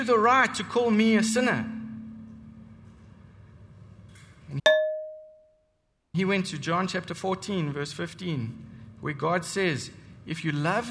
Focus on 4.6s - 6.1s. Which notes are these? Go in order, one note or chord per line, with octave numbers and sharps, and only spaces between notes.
D#5